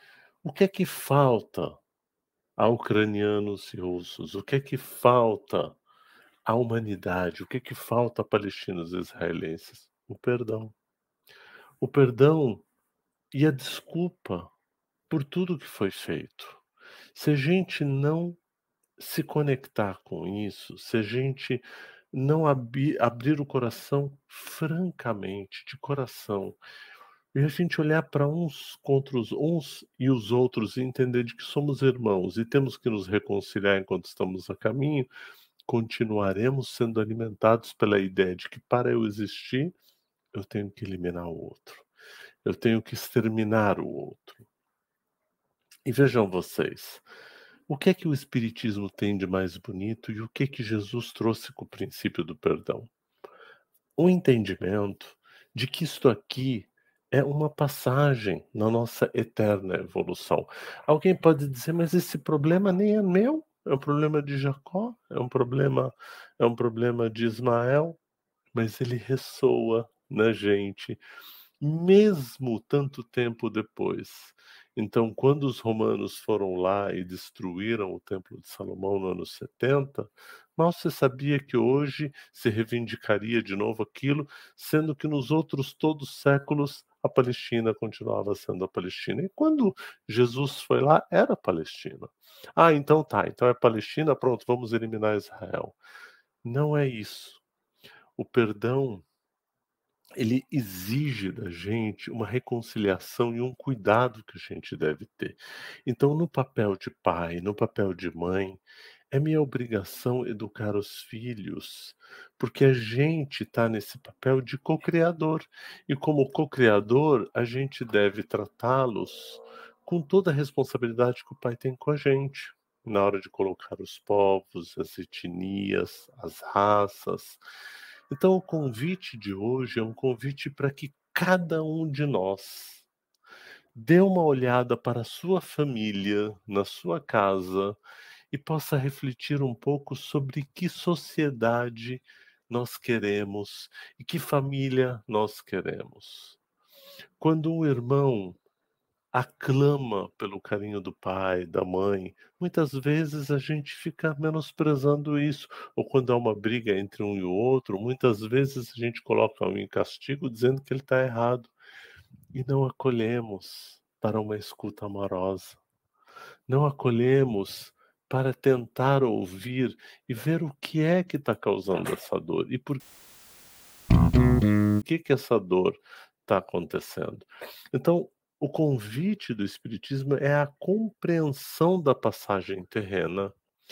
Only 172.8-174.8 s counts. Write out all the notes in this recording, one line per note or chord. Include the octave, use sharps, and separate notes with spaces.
A#1 E2
C#2 B2
G#2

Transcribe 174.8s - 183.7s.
que que essa dor está acontecendo. Então, o convite do Espiritismo é a compreensão da passagem terrena,